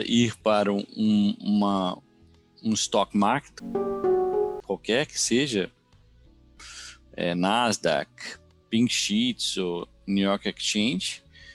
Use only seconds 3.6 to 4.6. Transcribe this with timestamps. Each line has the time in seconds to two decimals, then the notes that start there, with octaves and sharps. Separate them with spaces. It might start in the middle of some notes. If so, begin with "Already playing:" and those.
Already playing: F#3 A#3 C#4
3.75 G4
4.04 F#4
4.33 G#4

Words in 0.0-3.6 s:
ir para um, uma, um stock market